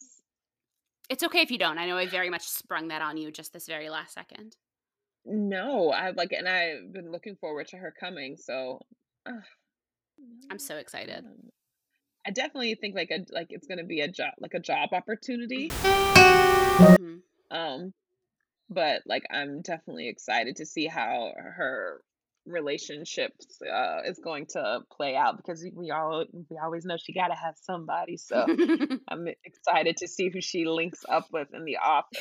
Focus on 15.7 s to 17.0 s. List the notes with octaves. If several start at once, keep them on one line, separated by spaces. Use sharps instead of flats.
G4
F#4
F3 F#3 D#5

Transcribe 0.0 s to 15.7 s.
It's okay if you don't. I know I very much sprung that on you just this very last second. No, I've like and I've been looking forward to her coming, so. I'm so excited. Mm. I definitely think, like, a like, it's gonna be a job like, a job opportunity.